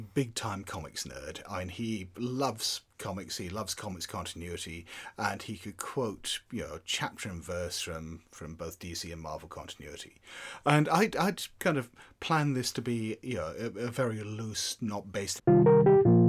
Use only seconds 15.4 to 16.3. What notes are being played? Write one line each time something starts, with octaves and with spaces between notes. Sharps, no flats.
C3 D#3 G3 F4
A#4
G4
A#2 F3 A#3 F4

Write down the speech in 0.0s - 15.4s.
big time comics nerd. I mean, he loves comics, he loves comics continuity, and he could quote, you know, chapter and verse from, from both DC and Marvel continuity. And I'd, I'd kind of planned this to be, you know, a, a very loose, not based